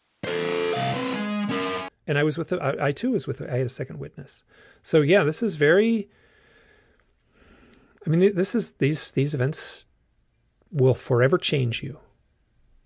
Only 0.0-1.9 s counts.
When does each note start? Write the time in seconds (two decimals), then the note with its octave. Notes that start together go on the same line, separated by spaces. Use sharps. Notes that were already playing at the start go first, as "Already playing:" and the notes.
0.24 A4 C5
0.74 C2 F5
0.94 C4 B4
1.13 G#3
1.50 C#4 A#4